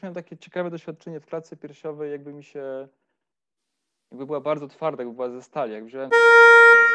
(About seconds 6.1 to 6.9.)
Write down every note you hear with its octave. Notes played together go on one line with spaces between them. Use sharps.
A#4